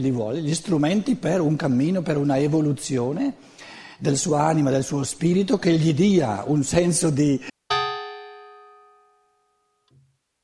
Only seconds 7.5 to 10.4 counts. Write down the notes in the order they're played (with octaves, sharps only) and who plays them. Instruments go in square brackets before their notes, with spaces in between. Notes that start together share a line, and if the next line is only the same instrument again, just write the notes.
[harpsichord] G#4 F#5 G5 A5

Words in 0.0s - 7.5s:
li vuole, gli strumenti per un cammino, per una evoluzione del suo anima, del suo spirito, che gli dia un senso, di,